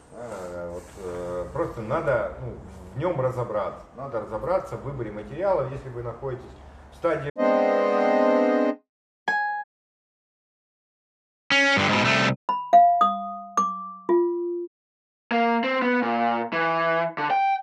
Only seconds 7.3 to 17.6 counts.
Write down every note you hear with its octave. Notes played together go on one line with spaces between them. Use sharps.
G#3 B3 C4 D4 C5 D#5
G#5
C#4
G2 D3
G#2 B2
C2 A3
B5
F5
D#6
D6
F4
A#3
C4
B3
A#2
E3
D3
G5